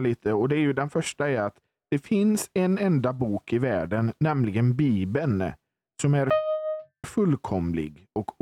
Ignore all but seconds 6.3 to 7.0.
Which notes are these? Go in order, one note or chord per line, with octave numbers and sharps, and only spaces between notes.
D#5